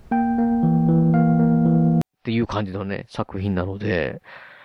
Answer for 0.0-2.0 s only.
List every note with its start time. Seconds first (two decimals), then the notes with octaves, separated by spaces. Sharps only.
0.11 A#3 G5
0.38 A#3
0.63 E3
0.88 E3
1.14 A#3 F5
1.39 A#3
1.66 E3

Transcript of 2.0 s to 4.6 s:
ていう感じのね、作品なので、